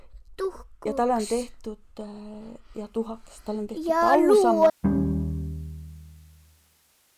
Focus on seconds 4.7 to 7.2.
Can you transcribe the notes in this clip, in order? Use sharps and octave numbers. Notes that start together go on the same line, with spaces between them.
D#2 G3 C#4